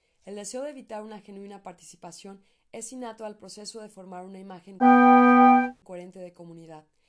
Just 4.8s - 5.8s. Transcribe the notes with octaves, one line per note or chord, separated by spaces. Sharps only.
B3 G5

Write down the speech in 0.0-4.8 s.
El deseo de evitar una genuina participación es innato al proceso de formar una imagen